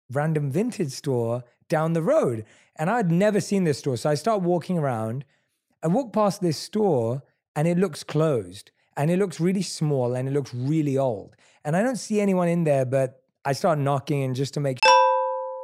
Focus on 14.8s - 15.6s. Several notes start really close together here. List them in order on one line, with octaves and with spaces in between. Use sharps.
A5 C5 B5